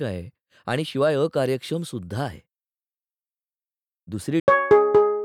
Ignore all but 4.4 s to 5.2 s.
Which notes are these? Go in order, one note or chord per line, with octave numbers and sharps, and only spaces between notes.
C#5
G#4
G#4